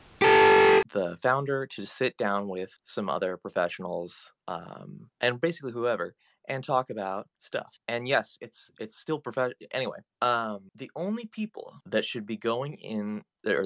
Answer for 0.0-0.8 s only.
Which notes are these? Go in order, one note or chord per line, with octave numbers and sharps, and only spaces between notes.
G4 A4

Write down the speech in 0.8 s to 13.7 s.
the founder to sit down with some other professionals um, and basically whoever and talk about stuff and yes it's it's still professional anyway um, the only people that should be going in or